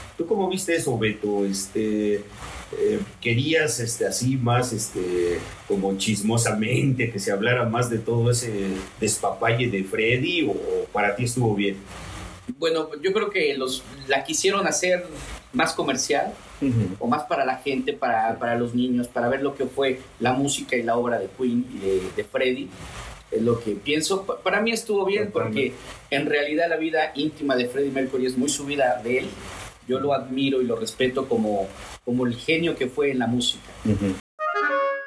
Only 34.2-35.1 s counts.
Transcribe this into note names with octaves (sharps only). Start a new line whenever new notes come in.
D#5
F5
G#4
D4
C#5